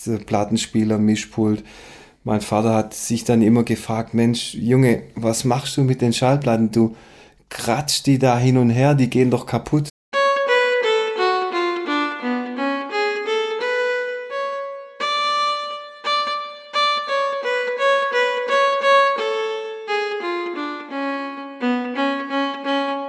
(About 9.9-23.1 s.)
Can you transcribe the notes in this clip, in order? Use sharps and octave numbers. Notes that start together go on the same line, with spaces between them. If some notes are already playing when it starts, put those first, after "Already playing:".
C#5
B4
A4
F#4
F4
D4
B3
C#4
G#4
A4
B4
C#5
D5
D5
D5
C#5
B4
C#5
B4
C#5
C#5
A4
G#4
F4
D4
C#4
B3
C#4
C#4
C#4